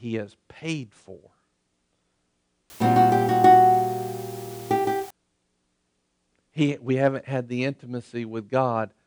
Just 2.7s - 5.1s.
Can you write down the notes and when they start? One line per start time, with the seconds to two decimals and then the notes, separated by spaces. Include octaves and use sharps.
2.80 A#2 G3 C4 F4 F#4
2.96 F#4
3.12 G4
3.29 F#4
3.44 F#4
4.71 G4
4.87 G4